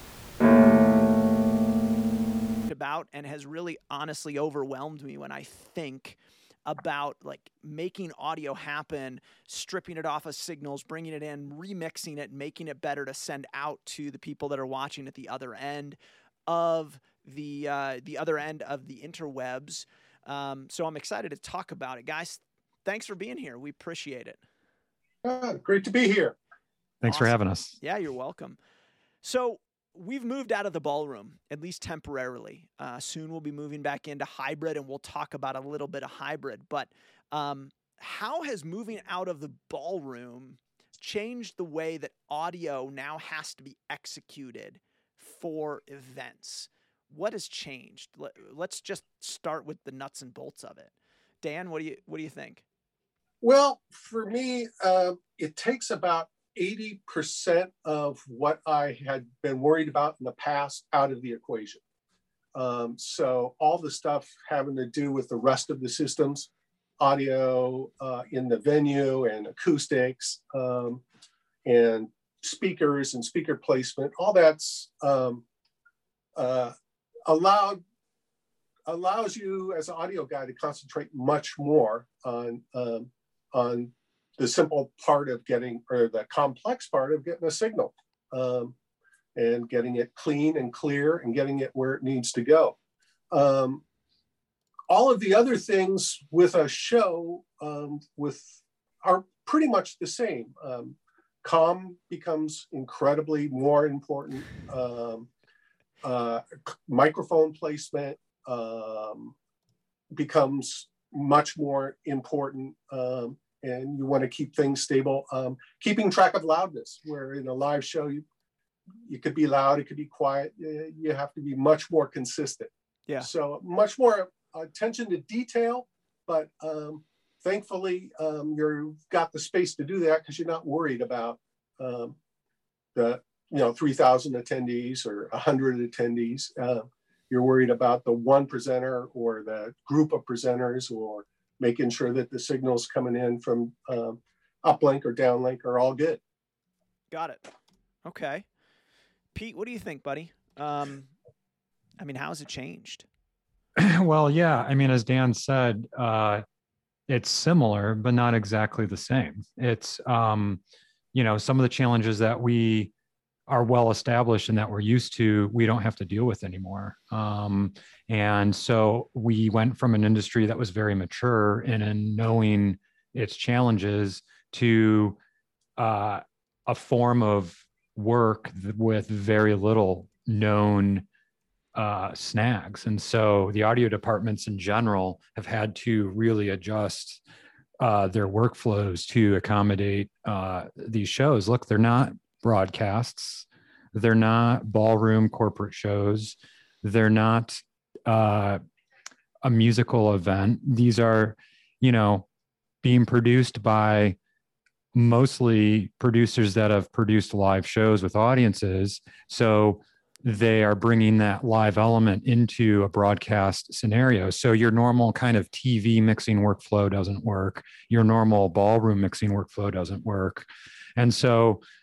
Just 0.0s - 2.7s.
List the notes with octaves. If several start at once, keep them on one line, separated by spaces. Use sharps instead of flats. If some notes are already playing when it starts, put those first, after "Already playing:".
D#2 A2